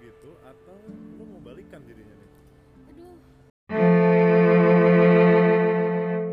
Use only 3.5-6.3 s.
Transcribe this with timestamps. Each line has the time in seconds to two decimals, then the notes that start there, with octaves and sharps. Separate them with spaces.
3.71 F3 A3